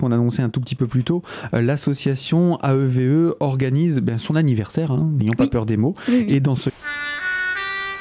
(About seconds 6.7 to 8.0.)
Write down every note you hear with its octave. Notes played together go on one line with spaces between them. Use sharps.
D4
F#4
G4